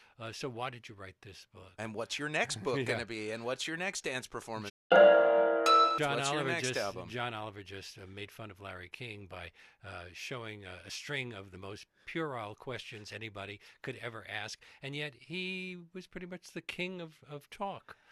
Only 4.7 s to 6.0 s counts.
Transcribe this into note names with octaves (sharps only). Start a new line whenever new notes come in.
E4 A#4 C5 D5 F5
E6